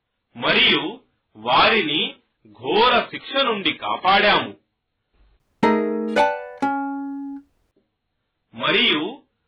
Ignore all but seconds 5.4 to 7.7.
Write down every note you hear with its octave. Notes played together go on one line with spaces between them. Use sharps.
A3 D#4 G#4 A#4
B4 D5 F#5 G5 A5
C#4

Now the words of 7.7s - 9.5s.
మరియు